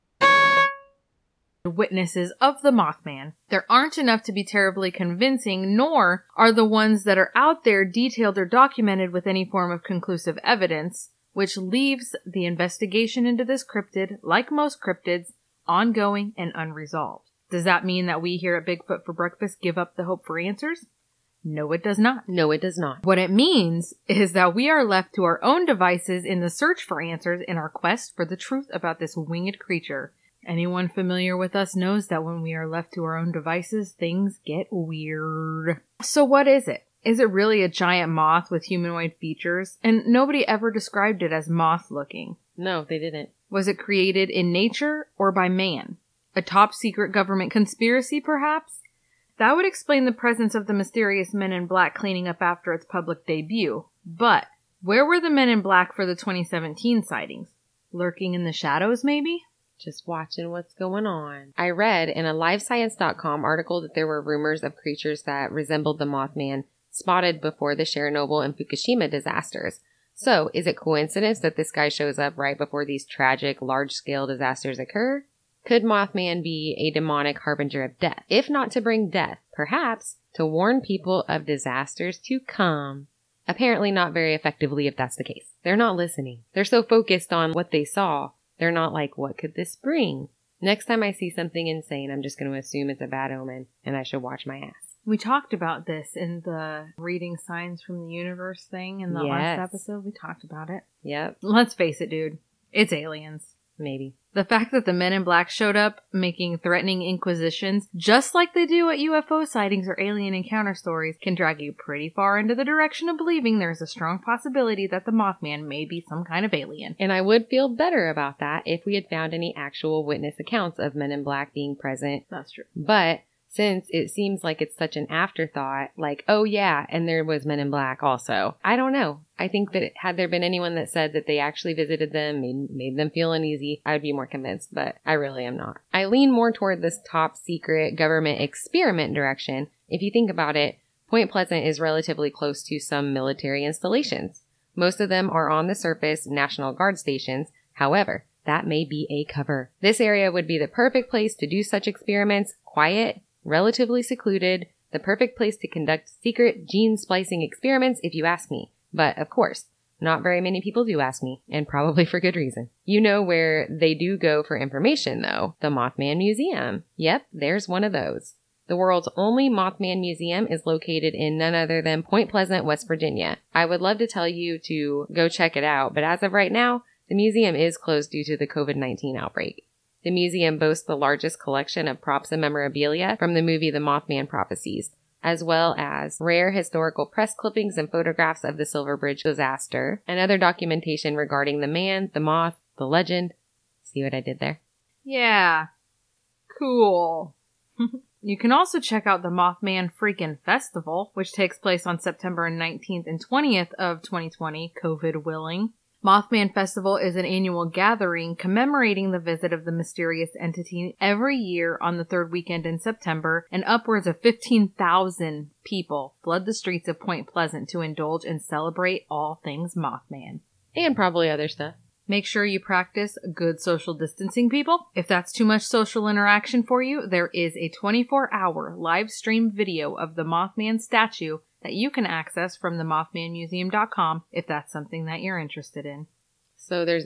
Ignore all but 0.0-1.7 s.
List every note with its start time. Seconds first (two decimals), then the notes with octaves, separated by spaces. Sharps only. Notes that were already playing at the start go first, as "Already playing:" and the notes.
0.22 C#5